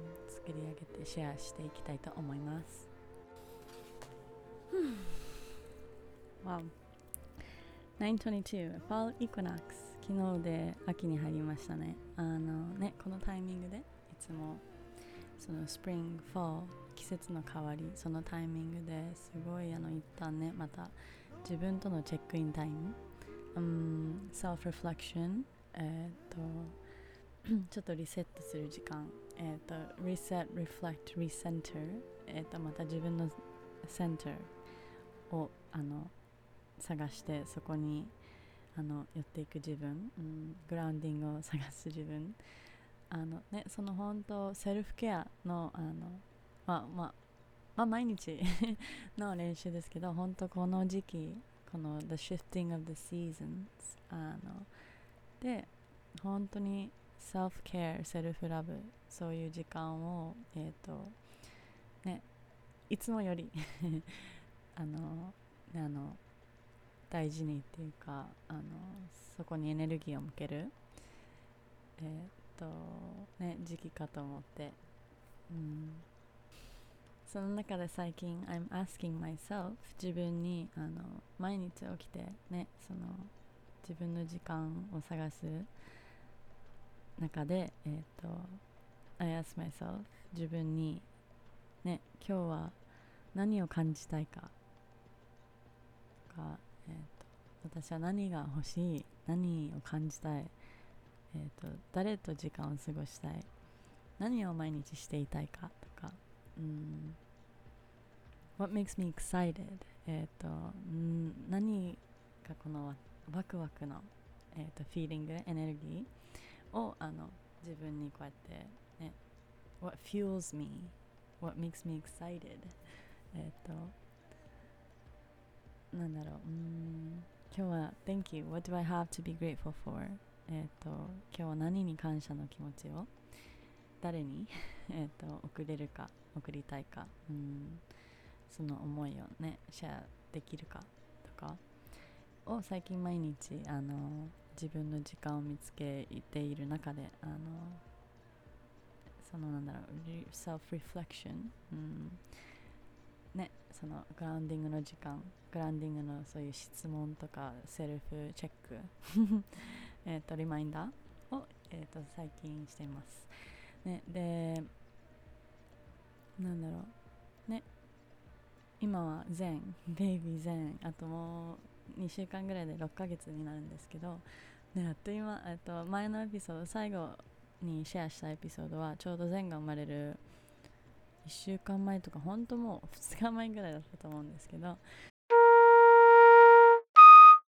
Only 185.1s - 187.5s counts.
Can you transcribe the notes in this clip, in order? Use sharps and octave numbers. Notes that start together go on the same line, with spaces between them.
A#4
D#6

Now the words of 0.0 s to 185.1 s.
作り上げてシェアしていきたいと思います。わ 922 Fall Equinox. 昨日で秋に入りましたね。あのねこのタイミングでいつも その spring, fall 季節の変わりそのタイミングですごいあの一旦ねまた 自分との check-in time、um, self reflection えっ、と ちょっとリセットする時間、えっ、と reset, reflect, recenter えっ、とまた自分の センターをあの探してそこにあの寄っていく自分、うん、グラウンディングを探す自分。あのねその本当セルフケアのあのまあまあまあ毎日の練習ですけど本当この時期 この The shifting of the seasons あので本当にセルフケアセルフラブそういう時間をえっ、ー、とねいつもよりあのあの大事にっていうかあのそこにエネルギーを向けるえー、とね時期かと思って。うん。その中で最近 I'm asking myself 自分にあの毎日起きてねその 自分の時間を探す中でえっ、と I ask myself 自分に ね今日は何を感じたいかとか、えーと、私は何が欲しい何を感じたい、えーと、誰と時間を過ごしたい何を毎日していたいかとか、うん、What makes me excited? えっ、ー、と、ん何がこのワクワクの、えーと、フィーリング、エネルギーをあの自分にこうやってね、What fuels me? What makes me excited? えっ、と、なんだろう、うん、今日は Thank you, what do I have to be grateful for? えっ、と、今日は何に感謝の気持ちを誰にえと送れるか、送りたいか、うん、その思いをね、シェアできるかとかを最近毎日あの自分の時間を見つけている中であのそのなんだろう、self reflection、うん。ね、そのグラウンディングの時間グラウンディングのそういう質問とかセルフチェックえとリマインダーを、えーと、最近しています、ね、でなんだろう。ね今は全ベイビー全あともう 2週間ぐらいで6ヶ月になるんですけど、ね、あっと今、えっと、前のエピソード最後にシェアしたエピソードはちょうど全が生まれる 1週間前とか本当もう2日前ぐらいだったと思うんですけど